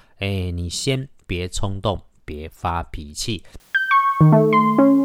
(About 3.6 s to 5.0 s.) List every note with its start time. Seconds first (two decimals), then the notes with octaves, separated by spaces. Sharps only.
3.75 G6
3.91 C#6
4.21 D#3
4.32 A3
4.53 C6
4.78 C#4